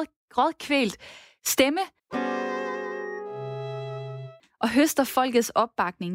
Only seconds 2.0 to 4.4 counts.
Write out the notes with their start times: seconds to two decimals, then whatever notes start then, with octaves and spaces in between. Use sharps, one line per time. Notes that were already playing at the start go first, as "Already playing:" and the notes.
2.12 G3 B3 C#4 F#4 G#4 C5 A#6
3.31 C3 E5